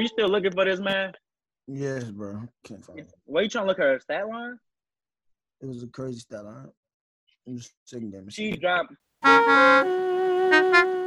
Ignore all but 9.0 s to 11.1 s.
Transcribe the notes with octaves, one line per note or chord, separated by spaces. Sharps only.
C#4 A#4
C#4
C5
F#4
D#4
F4